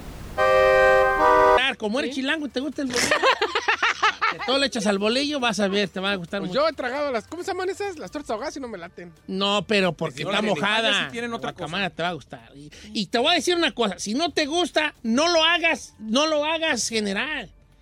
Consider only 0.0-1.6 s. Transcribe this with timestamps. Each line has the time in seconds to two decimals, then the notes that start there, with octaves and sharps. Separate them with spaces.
0.38 G4 C5 D#5 G5
1.19 D#4 G4 B4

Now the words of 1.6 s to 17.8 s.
mejores. Como eres chilango y te gusta el bolillo. que todo le echas al bolillo, vas a ver, te van a gustar Pues mucho. yo he tragado las. ¿Cómo se llaman esas? Las tortas ahogadas y no me laten. No, pero porque No, está mojada. Italia sí tienen otra La guacamaya te va a gustar. Y, y te voy a decir una cosa. Si no te gusta, no lo hagas, no lo hagas general.